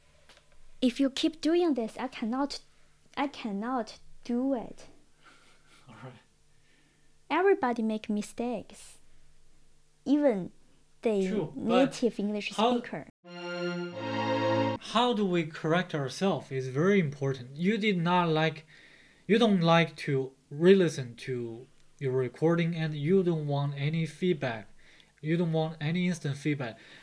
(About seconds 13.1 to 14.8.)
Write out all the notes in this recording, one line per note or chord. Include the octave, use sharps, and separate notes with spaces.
F3 F6
A2 C#4 C5 A#5